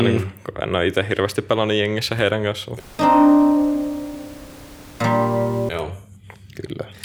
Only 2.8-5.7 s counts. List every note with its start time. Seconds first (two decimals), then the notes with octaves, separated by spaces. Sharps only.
2.99 C4 D4 D#4
5.00 A#2 G3